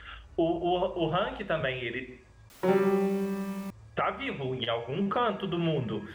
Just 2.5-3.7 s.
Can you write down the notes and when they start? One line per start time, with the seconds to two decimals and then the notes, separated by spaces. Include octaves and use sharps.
2.63 F#3
2.68 G3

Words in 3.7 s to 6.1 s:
tá vivo em algum canto do mundo.